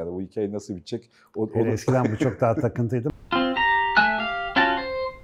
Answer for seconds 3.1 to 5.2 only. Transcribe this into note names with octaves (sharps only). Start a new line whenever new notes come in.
C4 F4
G4 A#5
A3 E5 G#5 F#6
G4 F5
C#4 F4 F#4 G5 A5
C5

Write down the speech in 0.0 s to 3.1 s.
Yani bu hikaye nasıl bitecek? O, onu- eskiden bu çok daha takıntıydı.